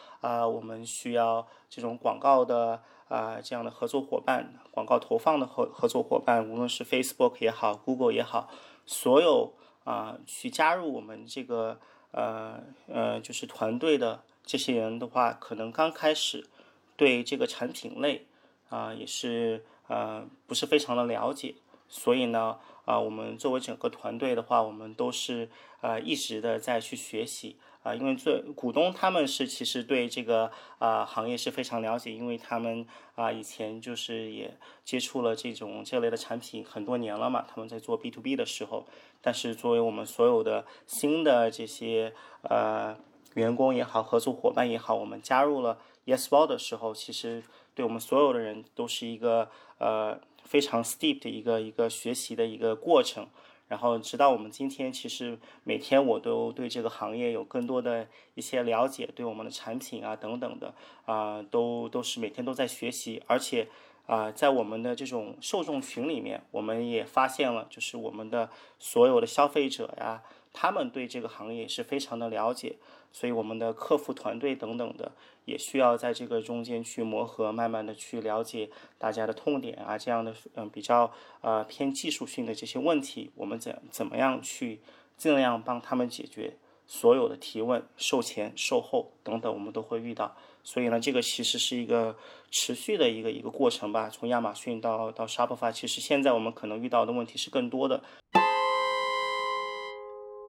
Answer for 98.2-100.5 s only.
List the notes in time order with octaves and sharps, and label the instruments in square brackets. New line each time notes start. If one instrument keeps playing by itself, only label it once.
[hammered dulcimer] G#4 C5 [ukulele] A5 [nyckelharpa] B5 C6